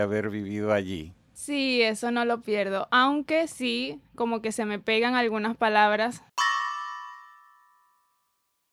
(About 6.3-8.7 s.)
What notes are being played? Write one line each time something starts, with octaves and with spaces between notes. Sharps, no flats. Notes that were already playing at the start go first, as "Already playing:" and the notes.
B5 C#6 D6 E6 A6 A#6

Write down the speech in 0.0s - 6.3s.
haber vivido allí. Sí, eso no lo pierdo, aunque sí, como que se me pegan algunas palabras,